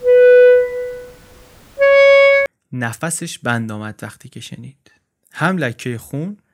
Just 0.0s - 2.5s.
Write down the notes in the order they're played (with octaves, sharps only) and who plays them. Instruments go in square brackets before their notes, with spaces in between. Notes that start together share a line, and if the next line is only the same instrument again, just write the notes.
[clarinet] B4
C#5